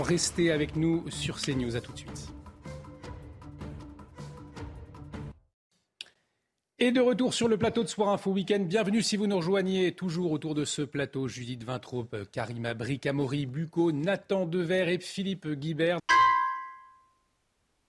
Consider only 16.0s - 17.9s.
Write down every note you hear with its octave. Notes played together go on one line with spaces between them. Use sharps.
B5 C6 G6 G#6 B6 C7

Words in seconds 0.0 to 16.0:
Restez avec nous sur CNews. À tout de suite. Et de retour sur le plateau de Soir Info Week-end. Bienvenue si vous nous rejoignez toujours autour de ce plateau. Judith Vintraube, Karima Bric, Amaury Bucco, Nathan Dever et Philippe Guibert.